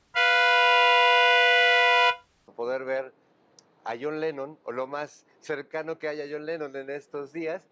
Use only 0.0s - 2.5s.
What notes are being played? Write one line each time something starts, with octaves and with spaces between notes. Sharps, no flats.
B4 F5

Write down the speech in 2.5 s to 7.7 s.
a poder ver a John Lennon, o lo más cercano que haya a John Lennon en estos días,